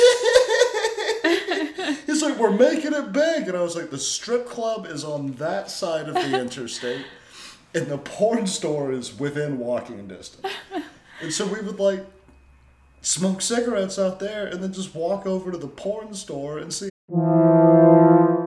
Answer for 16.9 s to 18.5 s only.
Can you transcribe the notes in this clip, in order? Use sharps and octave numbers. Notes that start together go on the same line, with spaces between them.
E3 F3